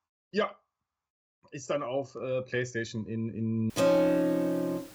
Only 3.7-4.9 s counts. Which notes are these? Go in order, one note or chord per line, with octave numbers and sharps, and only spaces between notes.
C3 F3 C#4 D#4